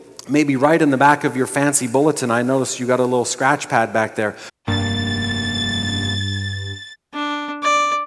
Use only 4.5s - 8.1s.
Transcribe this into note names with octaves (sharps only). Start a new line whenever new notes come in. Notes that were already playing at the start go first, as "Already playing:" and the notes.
F1 G2 A#3 A6
D4
D5